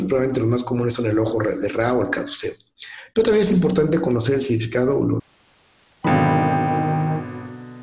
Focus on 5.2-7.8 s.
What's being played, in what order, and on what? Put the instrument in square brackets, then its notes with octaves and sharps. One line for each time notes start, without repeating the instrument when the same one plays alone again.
[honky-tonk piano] G#1 B5 [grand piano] B2 D3 F#3 [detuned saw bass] D#3 [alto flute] G5